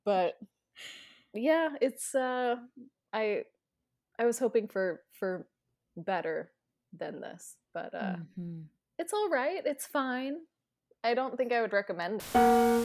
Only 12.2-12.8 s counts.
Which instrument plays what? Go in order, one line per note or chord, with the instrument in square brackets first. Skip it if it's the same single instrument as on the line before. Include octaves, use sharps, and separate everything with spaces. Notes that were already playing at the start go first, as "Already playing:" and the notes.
[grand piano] A#3 F#5